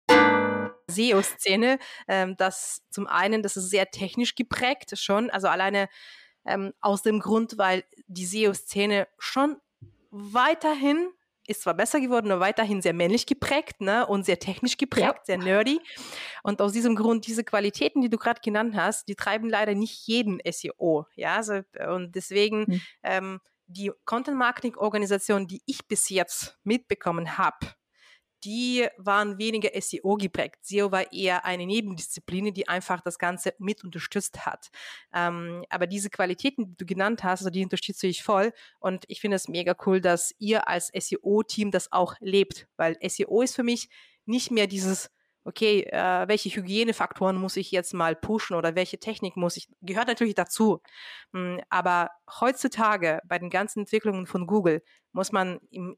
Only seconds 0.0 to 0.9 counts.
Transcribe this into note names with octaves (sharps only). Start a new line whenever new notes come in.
G#2 A#3 D4 B4 A5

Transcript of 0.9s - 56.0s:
SEO-Szene, ähm, dass zum einen, das ist sehr technisch geprägt schon, also alleine ähm, aus dem Grund, weil die SEO-Szene schon weiterhin ist zwar besser geworden, aber weiterhin sehr männlich geprägt ne? und sehr technisch geprägt, ja. sehr nerdy. Und aus diesem Grund, diese Qualitäten, die du gerade genannt hast, die treiben leider nicht jeden SEO. Ja, also, und deswegen mhm. ähm, die Content-Marketing-Organisation, die ich bis jetzt mitbekommen habe, die waren weniger SEO geprägt. SEO war eher eine Nebendisziplin, die einfach das Ganze mit unterstützt hat. Ähm, aber diese Qualitäten, die du genannt hast, also die unterstütze ich voll. Und ich finde es mega cool, dass ihr als SEO-Team das auch lebt, weil SEO ist für mich nicht mehr dieses okay, äh, welche Hygienefaktoren muss ich jetzt mal pushen oder welche Technik muss ich, gehört natürlich dazu. Hm, aber heutzutage bei den ganzen Entwicklungen von Google muss man im